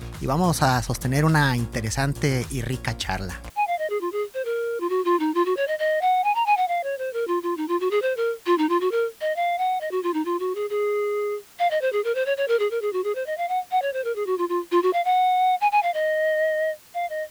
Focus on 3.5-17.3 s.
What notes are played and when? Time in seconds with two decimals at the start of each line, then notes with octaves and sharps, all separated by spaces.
3.56 G#5
3.67 F5
3.79 D#5
3.90 G#4
4.01 F4
4.12 G#4
4.34 C5
4.45 A#4
4.80 F4
4.89 F#4
5.05 F4
5.20 D#4
5.34 F4
5.46 F#4
5.57 C#5
5.68 D#5
5.79 D#5
6.02 F#5
6.24 G#5
6.35 A#5
6.46 G#5
6.57 F#5
6.68 F5
6.83 C#5
6.98 C5
7.13 A#4
7.28 F4
7.43 F4
7.57 D#4
7.68 F4
7.80 F#4
7.91 G#4
8.02 C5
8.17 A#4
8.46 F4
8.58 D#4
8.69 F4
8.81 F#4
8.91 A#4
9.21 D#5
9.36 F5
9.58 F#5
9.81 D#5
9.91 F#4
10.03 F4
10.14 D#4
10.25 F4
10.40 F#4
10.55 G#4
10.70 G#4
11.59 F5
11.71 D#5
11.81 C5
11.93 G#4
12.04 A#4
12.15 C5
12.26 C#5
12.37 C#5
12.48 A#4
12.59 G#4
12.71 A#4
12.82 G#4
12.93 F#4
13.04 G#4
13.15 C5
13.26 D#5
13.38 F5
13.49 F#5
13.71 F#5
13.82 C#5
13.93 C5
14.04 A#4
14.16 G#4
14.26 F#4
14.38 F4
14.49 F4
14.72 F4
14.83 F#4
14.93 F5
15.05 F#5
15.61 G#5
15.72 G#5
15.83 F5
15.94 D#5
16.94 F5
17.10 D#5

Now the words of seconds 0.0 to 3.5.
Y vamos a sostener una interesante y rica charla.